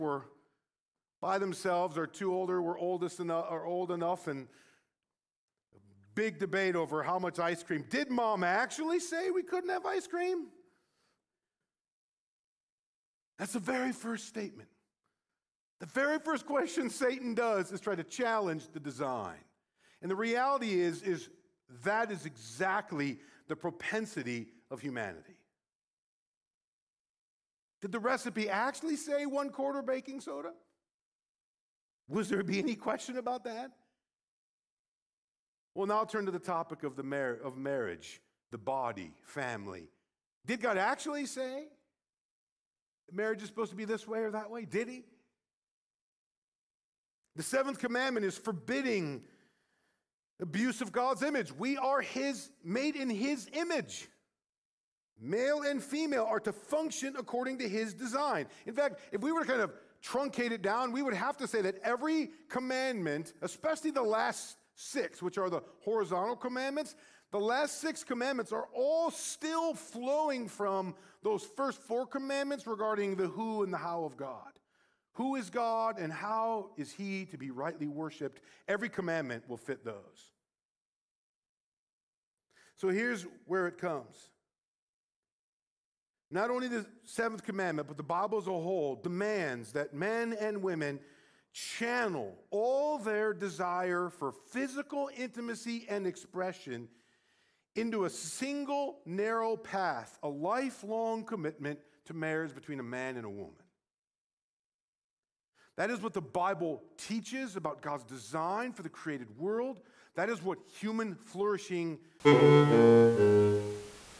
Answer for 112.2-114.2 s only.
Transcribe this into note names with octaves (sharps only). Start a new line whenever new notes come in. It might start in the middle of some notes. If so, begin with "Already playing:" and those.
D3
B2
D3
A#2
G#2